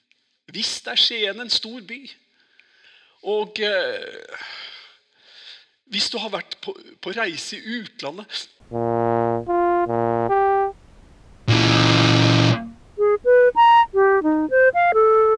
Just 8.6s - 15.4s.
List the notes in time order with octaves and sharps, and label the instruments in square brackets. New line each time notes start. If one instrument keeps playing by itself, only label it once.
[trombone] A#2
F4
A#2
G4
[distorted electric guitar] A#2 E3
[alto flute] G#4
B4
A#5
G4
D#4
C5
F5
A4